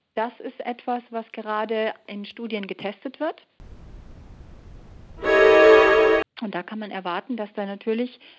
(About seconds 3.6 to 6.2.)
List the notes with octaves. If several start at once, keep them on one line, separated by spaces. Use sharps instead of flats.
E4 G4 A4 A#4 C#5 D#5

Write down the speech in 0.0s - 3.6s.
Das ist etwas, was gerade in Studien getestet wird.